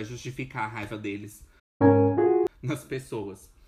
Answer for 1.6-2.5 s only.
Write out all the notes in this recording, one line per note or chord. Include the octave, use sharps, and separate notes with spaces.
G#2 C#4 A#4 G#5
F4 F#4 G#4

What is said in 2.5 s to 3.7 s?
nas pessoas.